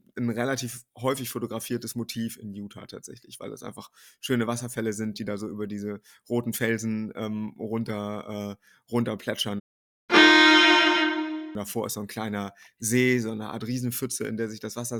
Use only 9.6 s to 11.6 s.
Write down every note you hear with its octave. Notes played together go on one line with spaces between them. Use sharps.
D#4 F4